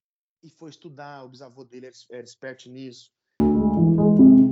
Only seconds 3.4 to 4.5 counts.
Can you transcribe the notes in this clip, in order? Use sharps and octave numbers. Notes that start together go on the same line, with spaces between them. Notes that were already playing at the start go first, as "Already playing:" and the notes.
Already playing: D2
G#3
E3
G#3
C3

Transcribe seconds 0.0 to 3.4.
e foi estudar. O bisavô dele era, era esperto nisso,